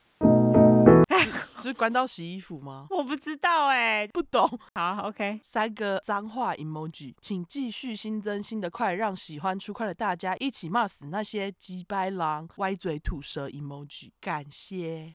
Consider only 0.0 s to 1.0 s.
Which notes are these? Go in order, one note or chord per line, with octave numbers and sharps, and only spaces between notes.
B2 A3 D#4
B2 A3 D#4
E3 B3 F#4 A4